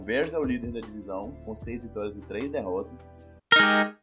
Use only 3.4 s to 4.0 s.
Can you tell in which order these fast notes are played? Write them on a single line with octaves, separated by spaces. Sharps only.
A#4 D#4 G#3 G4